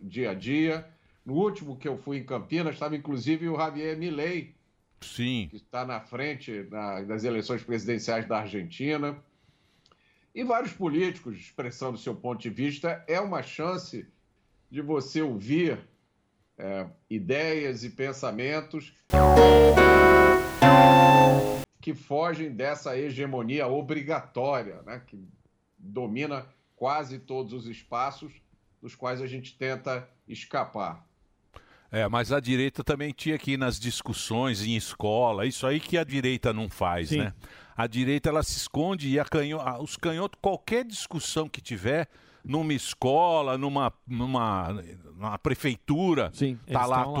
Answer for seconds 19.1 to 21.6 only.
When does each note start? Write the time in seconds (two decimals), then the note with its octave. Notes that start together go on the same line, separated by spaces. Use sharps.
19.13 D2 F#3
19.36 C4 D4 A#4
19.77 G3 G#3 C4 E4 F#4
20.62 C#3 C4 F4 A5
21.11 G#2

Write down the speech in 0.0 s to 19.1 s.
dia a dia. No último que eu fui em Campinas, estava inclusive o Javier Milei, Sim. que está na frente na- das eleições presidenciais da Argentina. E vários políticos expressando seu ponto de vista. É uma chance de você ouvir é, ideias e pensamentos